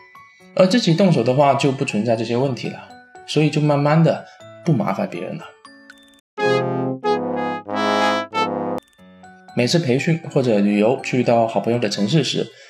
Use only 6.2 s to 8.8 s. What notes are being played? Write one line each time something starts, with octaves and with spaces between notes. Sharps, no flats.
C3 F3 G#3 C4 G#4
G#2 F3 B3 G#4
G#4
G#2 G#3 C4 E4
G#4
G#2 F3 B3 A4